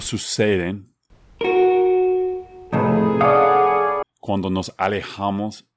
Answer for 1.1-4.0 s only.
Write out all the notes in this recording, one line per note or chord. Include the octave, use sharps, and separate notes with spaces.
F#4 A#4
F2 A2 C3 D#4 G#4 A4 B4
C#4 A4 D5 F5 F#5 D#6